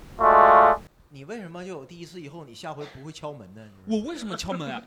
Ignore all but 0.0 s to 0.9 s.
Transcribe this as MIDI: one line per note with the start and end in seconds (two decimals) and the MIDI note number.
0.21 0.70 56
0.21 0.70 57
0.21 0.70 65
0.21 0.70 66
0.21 0.70 74
0.21 0.70 77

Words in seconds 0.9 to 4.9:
你为什么就有第一次以后，你下回不会敲门呢？我为什么敲门啊？